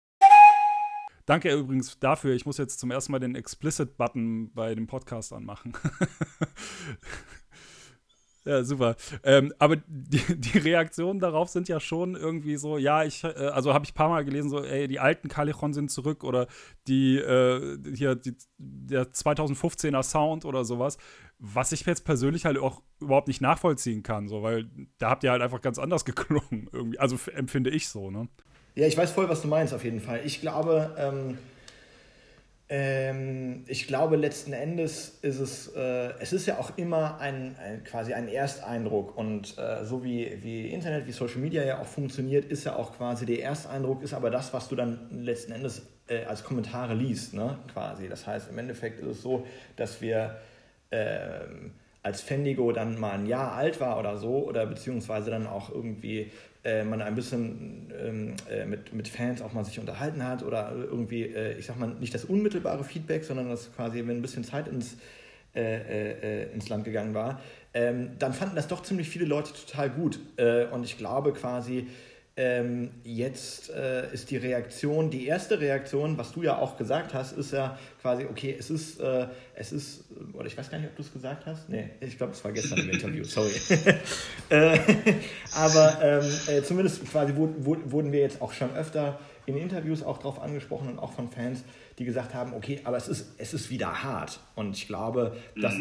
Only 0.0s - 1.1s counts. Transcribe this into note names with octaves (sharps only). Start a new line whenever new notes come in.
G5
G#5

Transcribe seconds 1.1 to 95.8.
danke übrigens dafür, ich muss jetzt zum ersten Mal den Explicit-Button bei dem Podcast anmachen. Ja, super. Ähm, aber die, die, Reaktionen darauf sind ja schon irgendwie so, ja, ich, äh, also habe ich ein paar Mal gelesen, so, ey, die alten Callejon sind zurück oder die, äh, hier, die, der 2015er Sound oder sowas, was ich jetzt persönlich halt auch überhaupt nicht nachvollziehen kann, so, weil da habt ihr halt einfach ganz anders geklungen, irgendwie. Also empfinde ich so, ne? Ja, ich weiß voll, was du meinst, auf jeden Fall. Ich glaube, ähm ähm, ich glaube, letzten Endes ist es, äh, es ist ja auch immer ein, ein quasi ein Ersteindruck und äh, so wie, wie Internet, wie Social Media ja auch funktioniert, ist ja auch quasi der Ersteindruck, ist aber das, was du dann letzten Endes äh, als Kommentare liest, ne, quasi. Das heißt, im Endeffekt ist es so, dass wir ähm, als Fendigo dann mal ein Jahr alt war oder so, oder beziehungsweise dann auch irgendwie äh, man ein bisschen ähm, äh, mit, mit Fans auch mal sich unterhalten hat oder irgendwie, äh, ich sag mal, nicht das unmittelbare Feedback, sondern das quasi, wenn ein bisschen Zeit ins, äh, äh, ins Land gegangen war, ähm, dann fanden das doch ziemlich viele Leute total gut. Äh, und ich glaube quasi, ähm, jetzt äh, ist die Reaktion, die erste Reaktion, was du ja auch gesagt hast, ist ja quasi, okay, es ist, äh, es ist, oder ich weiß gar nicht, ob du es gesagt hast. Nee, ich glaube, es war gestern im Interview, sorry. äh, aber ähm, äh, zumindest quasi wurden wir jetzt auch schon öfter in Interviews auch darauf angesprochen und auch von Fans, die gesagt haben, okay, aber es ist, es ist wieder hart. Und ich glaube, das mhm.